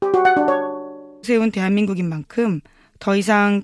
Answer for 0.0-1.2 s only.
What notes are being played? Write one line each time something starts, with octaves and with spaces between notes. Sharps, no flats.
G4
F#4
F#5
D4
C#5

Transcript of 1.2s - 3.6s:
세운 대한민국인 만큼 더 이상